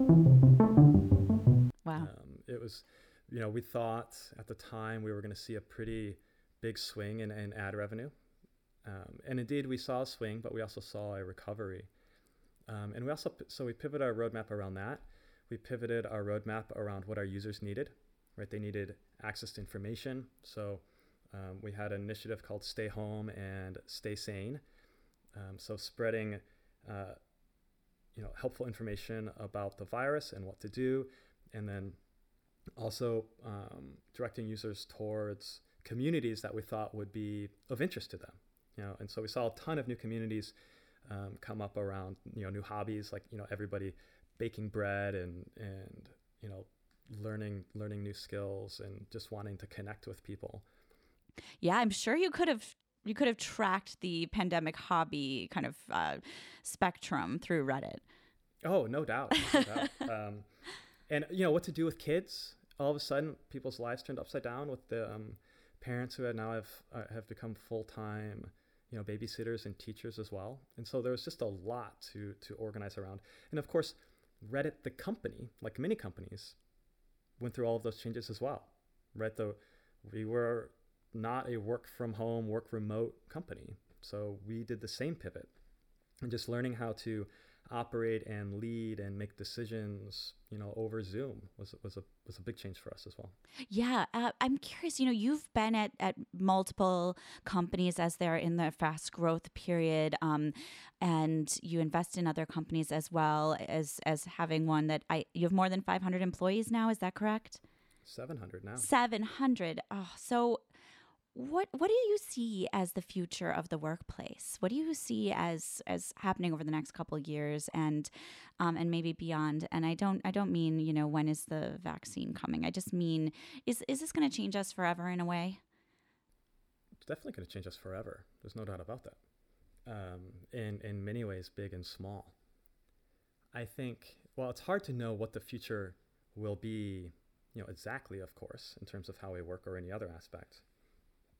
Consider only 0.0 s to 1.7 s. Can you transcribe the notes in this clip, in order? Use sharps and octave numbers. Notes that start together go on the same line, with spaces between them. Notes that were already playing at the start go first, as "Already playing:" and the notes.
Already playing: C4
E3
C3
C3
A3
D3
G2
G2
A3
B2